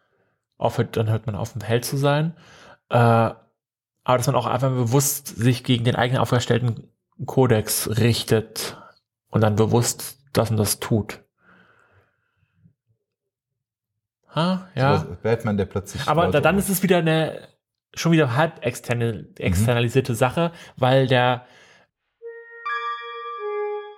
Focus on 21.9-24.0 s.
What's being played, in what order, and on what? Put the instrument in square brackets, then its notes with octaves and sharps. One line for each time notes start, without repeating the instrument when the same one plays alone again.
[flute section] A#4
[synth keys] D6 G#6
[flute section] G#4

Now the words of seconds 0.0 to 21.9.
aufhört, dann hört man auf, ein Held zu sein. Äh, aber dass man auch einfach bewusst sich gegen den eigenen aufgestellten Kodex richtet und dann bewusst das und das tut. Ha, ja. so Batman, der plötzlich. Aber da, dann ist es wieder eine schon wieder halb externe, externalisierte Sache, weil der